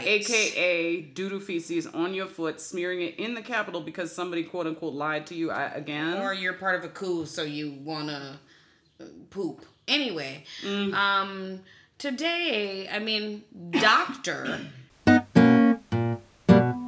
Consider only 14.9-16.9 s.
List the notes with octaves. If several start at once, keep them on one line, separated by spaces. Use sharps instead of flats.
B3 D#4
B2 A#3 C#4
A#2
B2 G3 A#3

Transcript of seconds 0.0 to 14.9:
AKA doodoo feces on your foot, smearing it in the Capitol because somebody quote unquote lied to you I, again. or you're part of a coup, so you wanna uh, poop. Anyway, Mm. um, today, I mean, Doctor